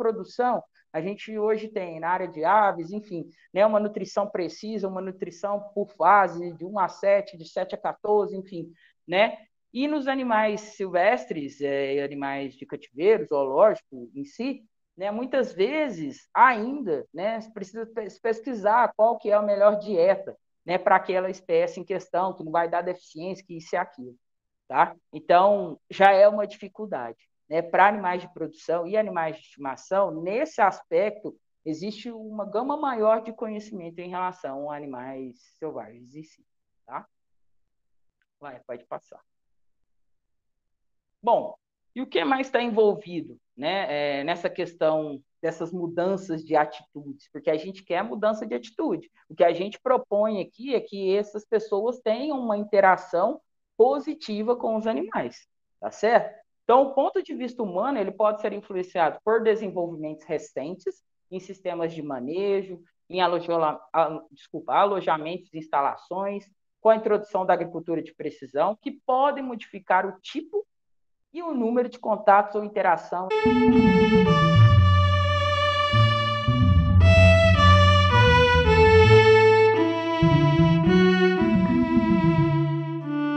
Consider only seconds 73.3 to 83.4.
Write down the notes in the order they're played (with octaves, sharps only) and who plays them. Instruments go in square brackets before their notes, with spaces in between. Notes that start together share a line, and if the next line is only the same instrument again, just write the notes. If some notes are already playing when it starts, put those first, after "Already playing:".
Already playing: [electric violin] A4
[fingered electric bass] B3
B3
[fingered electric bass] A3 [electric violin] A4
[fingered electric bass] F#3
A3
F#3
[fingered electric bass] E3 [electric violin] D5
[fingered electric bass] E3
A2
F#2
[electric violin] D5
[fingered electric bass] A2
B2
F#2
E2
F#2
[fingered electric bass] F#2 [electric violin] E5
[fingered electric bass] F#2
F#2
[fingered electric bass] F#2 [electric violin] D5
[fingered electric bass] A2 [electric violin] B4
[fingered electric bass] E2
E2
[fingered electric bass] E2 [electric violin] A4
[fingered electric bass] F#2
A2
[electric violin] E4
[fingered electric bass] E3
D3
E3
[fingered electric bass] F#3 [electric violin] F#4
[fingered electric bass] A3 [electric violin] E4
[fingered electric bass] F#3
B3
B3
A3
F#3
E3
D3
[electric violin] D4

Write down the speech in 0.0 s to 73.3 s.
produção, a gente hoje tem na área de aves, enfim, né, uma nutrição precisa, uma nutrição por fase, de 1 a 7, de 7 a 14, enfim, né? E nos animais silvestres, é, animais de cativeiro, zoológico em si, né, muitas vezes ainda né, precisa pesquisar qual que é a melhor dieta né, para aquela espécie em questão, que não vai dar deficiência, que isso e aquilo. Tá? Então, já é uma dificuldade. Né? Para animais de produção e animais de estimação, nesse aspecto, existe uma gama maior de conhecimento em relação a animais selvagens em si. Tá? Vai, pode passar. Bom, e o que mais está envolvido né, é, nessa questão dessas mudanças de atitudes? Porque a gente quer mudança de atitude. O que a gente propõe aqui é que essas pessoas tenham uma interação positiva com os animais, tá certo? Então, o ponto de vista humano, ele pode ser influenciado por desenvolvimentos recentes em sistemas de manejo, em alojola, desculpa, alojamentos e instalações, com a introdução da agricultura de precisão, que podem modificar o tipo e o número de contatos ou interação